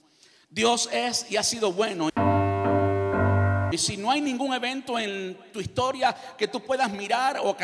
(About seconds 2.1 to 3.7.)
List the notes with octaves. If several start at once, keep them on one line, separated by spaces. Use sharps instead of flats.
G2
G2
G1